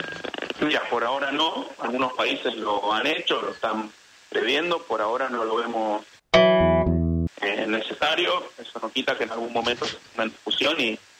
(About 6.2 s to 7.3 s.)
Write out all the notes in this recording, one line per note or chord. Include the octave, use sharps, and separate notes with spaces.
E3 F#3
E2
E2